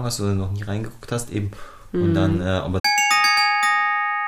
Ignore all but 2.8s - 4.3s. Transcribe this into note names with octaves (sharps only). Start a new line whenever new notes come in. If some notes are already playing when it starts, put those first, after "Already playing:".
G#5 G#6 C#7
C#7 F7
D#6 A#6 D#7
G#6 C#7
G#5 G#6
D#6 A#6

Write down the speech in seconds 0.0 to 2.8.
hast oder noch nie reingeguckt hast, eben. Und mhm. dann, äh, aber